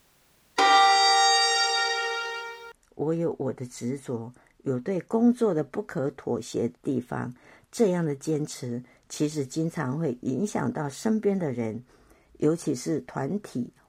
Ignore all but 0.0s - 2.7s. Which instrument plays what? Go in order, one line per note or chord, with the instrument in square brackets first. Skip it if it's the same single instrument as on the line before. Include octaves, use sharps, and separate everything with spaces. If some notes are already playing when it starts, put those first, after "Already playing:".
[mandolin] G4 [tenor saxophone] A#4 [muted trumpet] A#5